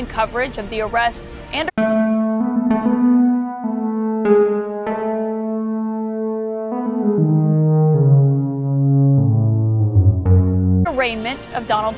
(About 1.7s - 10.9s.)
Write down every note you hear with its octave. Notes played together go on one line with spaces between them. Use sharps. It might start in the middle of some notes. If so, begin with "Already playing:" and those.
A3
B3
A3
A3
B3
A3
G#3
A3
B3
A3
G#3
D#3
C#3
A2
G#2
F#2
F#2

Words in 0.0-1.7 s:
coverage of the arrest and